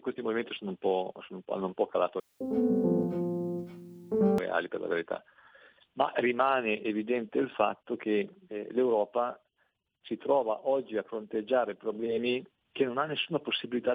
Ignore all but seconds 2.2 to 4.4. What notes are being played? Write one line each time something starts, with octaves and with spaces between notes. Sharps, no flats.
C4
A3
B3
G3
F3
F3
F3
A3
G3